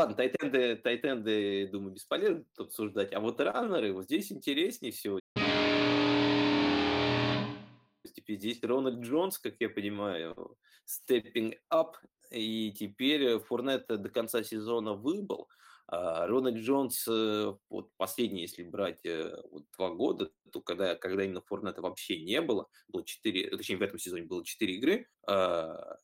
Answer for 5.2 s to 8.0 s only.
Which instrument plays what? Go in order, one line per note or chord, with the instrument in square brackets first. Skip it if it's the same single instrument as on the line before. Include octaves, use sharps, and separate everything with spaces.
[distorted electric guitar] G#3 D4